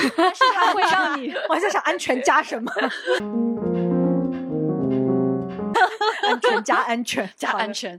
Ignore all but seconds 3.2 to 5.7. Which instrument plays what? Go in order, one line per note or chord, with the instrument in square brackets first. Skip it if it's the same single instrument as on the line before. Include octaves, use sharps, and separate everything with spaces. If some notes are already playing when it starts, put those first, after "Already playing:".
Already playing: [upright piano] G#3
[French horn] A#3
[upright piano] G#3
[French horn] F3 [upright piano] A#3
[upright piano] C4
C#4
C4
[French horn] D#3 [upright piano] A#3
[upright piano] F#3
[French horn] C3 [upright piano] G#3
[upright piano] F#3
G#3